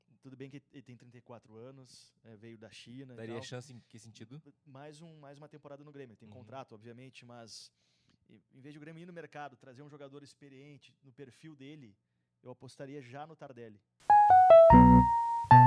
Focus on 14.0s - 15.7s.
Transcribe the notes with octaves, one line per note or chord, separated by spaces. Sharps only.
G#5
F#5
E5
C2 B2 F#3 B3 A#5
B2 A5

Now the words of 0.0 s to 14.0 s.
Tudo bem que ele tem 34 anos, é, veio da China. e daria tal. chance em que sentido? mais, um, mais uma temporada no Grêmio. Ele tem Uhum. contrato, obviamente, mas e- em vez de o Grêmio ir no mercado, trazer um jogador experiente no perfil dele, eu apostaria já no Tardelli.